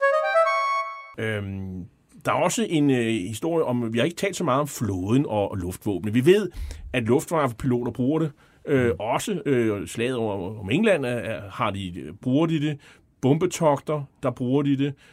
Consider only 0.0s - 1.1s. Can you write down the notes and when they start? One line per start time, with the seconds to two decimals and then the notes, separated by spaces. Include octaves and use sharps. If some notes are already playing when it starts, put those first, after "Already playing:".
0.01 C#5
0.12 D#5
0.23 G5
0.35 E5
0.46 C#6